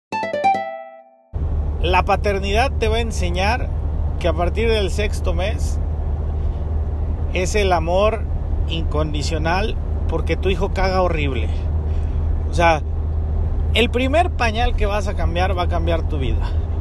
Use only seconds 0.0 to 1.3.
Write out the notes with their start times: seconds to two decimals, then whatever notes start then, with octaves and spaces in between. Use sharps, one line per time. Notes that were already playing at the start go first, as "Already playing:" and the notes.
0.12 A5
0.23 E5
0.33 D5
0.44 G5
0.54 E5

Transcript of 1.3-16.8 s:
la paternidad te va a enseñar que a partir del sexto mes es el amor incondicional porque tu hijo caga horrible. O sea, el primer pañal que vas a cambiar va a cambiar tu vida.